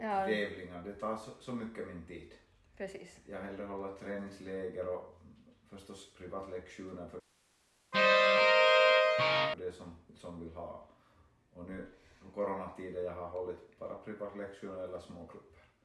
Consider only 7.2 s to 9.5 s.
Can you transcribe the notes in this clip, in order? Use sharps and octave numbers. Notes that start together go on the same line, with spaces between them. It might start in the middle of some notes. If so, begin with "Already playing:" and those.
G3 C5 D#5
A#4
C#3 A#4 C#6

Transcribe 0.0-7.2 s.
Ja. tävlingar, det tar så, så mycket min tid. Precis. Jag hellre håller träningsläger och förstås privatlektioner för